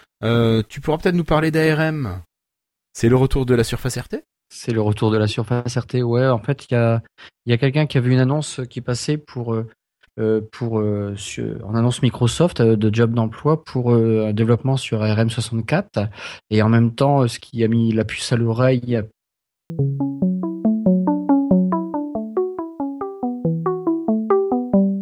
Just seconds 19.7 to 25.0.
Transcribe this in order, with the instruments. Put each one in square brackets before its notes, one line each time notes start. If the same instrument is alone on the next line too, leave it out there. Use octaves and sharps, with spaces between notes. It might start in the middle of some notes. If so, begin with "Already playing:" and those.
Already playing: [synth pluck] E3
C#3
C#4
F#3
E4
A3
F#3
D4
C#4
F#3
E4
D4
A3
F#4
E4
C#4
G4
B3
E3
F#4
E4
A3
G4
B3
G3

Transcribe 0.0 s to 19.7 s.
euh, tu pourras peut-être nous parler d'ARM. C'est le retour de la Surface RT C'est le retour de la Surface RT, ouais. En fait, il y a, y a quelqu'un qui a vu une annonce qui passait pour euh, euh, pour euh, en annonce Microsoft euh, de job d'emploi pour un développement sur RM64 et en même temps ce qui a mis la puce à l'oreille